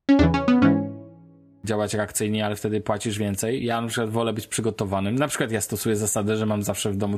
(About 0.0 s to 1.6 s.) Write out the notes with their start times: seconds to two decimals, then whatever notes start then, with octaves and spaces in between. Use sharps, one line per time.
0.09 C#4
0.19 E2 C#3 E3 D4
0.34 C#4
0.48 B3
0.62 G#2 E3 C#4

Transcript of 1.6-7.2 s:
działać reakcyjnie, ale wtedy płacisz więcej. Ja na przykład wolę być przygotowanym. Na przykład ja stosuję zasadę, że mam zawsze w domu